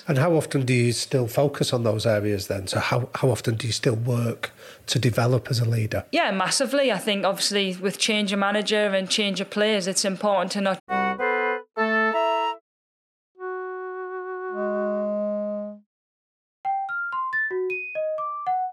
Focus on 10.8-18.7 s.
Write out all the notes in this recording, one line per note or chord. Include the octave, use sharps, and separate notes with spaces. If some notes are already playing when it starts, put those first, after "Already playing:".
C2 G3 F#4 F#5
B3 A4 B4 C5
A3 A4
E4 A4 E5 A#5
F#4
G#3
G5
F6
C6
A6
F#4
D#7
D#5
D6
F#5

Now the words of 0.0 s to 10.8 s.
And how often do you still focus on those areas then? So, how, how often do you still work to develop as a leader? Yeah, massively. I think obviously with change of manager and change of players, it's important to not